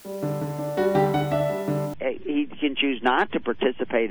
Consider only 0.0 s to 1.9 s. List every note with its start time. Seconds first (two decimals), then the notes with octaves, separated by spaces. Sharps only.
0.05 G3
0.23 D3
0.41 D3
0.59 D4
0.77 G3 F#4
0.95 D3 G4
1.14 D3 F#5
1.31 D4 E5
1.50 G3
1.68 D3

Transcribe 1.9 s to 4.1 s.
he can choose not to participate